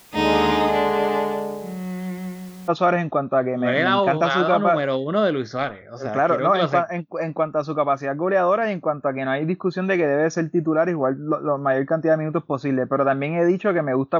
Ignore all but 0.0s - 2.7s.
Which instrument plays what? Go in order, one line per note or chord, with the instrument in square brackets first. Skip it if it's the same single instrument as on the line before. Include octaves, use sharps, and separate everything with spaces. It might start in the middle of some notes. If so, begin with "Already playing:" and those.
[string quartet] D#2 D#4 D#6 [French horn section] D3 G#3
[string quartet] D4
F#3